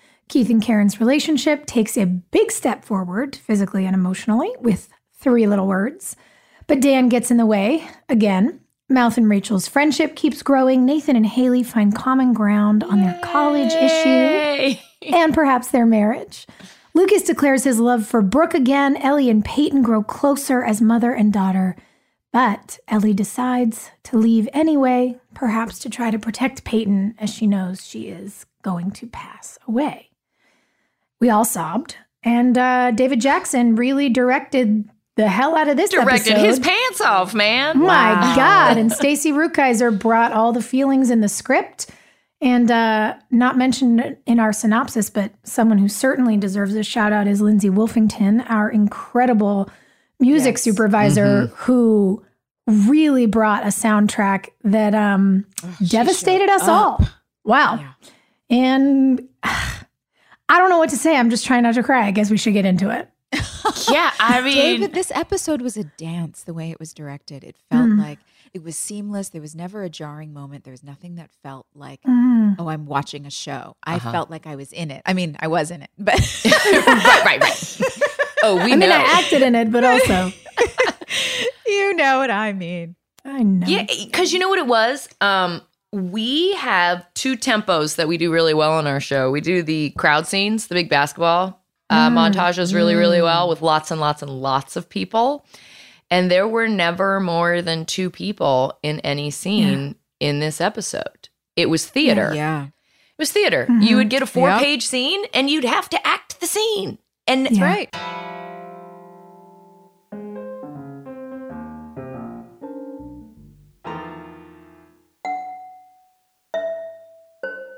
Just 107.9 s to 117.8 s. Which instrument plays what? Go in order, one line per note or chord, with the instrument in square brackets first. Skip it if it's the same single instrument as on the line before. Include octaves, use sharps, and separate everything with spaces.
[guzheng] F3 G3 E4 F#5 G#5 B5
[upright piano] G#3
C5
D3
C#3
C4
C4
D#2
C3
A#1
[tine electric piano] C#4 D4 A#4 C5 A5
B1 D4
A3
G1
[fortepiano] E2 D#3 F3 A3 A#5 C6
[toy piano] F#5
E5
C5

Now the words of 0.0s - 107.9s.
Keith and Karen's relationship takes a big step forward, physically and emotionally, with three little words. But Dan gets in the way again. Mouth and Rachel's friendship keeps growing. Nathan and Haley find common ground on their college issue and perhaps their marriage. Lucas declares his love for Brooke again. Ellie and Peyton grow closer as mother and daughter. But Ellie decides to leave anyway, perhaps to try to protect Peyton as she knows she is going to pass away. We all sobbed, and uh, David Jackson really directed the hell out of this Directed episode. his pants off, man. My God. And Stacy Rukeyser brought all the feelings in the script. And uh, not mentioned in our synopsis, but someone who certainly deserves a shout out is Lindsay Wolfington, our incredible music supervisor who really brought a soundtrack that um, devastated us all. Wow. And I don't know what to say. I'm just trying not to cry. I guess we should get into it. Yeah, I mean, David, this episode was a dance the way it was directed. It felt like it was seamless. There was never a jarring moment. There was nothing that felt like, Mm. oh, I'm watching a show. I felt like I was in it. I mean, I was in it, but right, right, right. Oh, we I mean, know. I acted in it, but also, you know what I mean. I know. Yeah, because you know what it was? Um, we have two tempos that we do really well on our show. We do the crowd scenes, the big basketball uh, montages really, really well with lots and lots and lots of people. And there were never more than two people in any scene in this episode. It was theater. Yeah. It was theater. You would get a four Yep. page scene and you'd have to act the scene and right.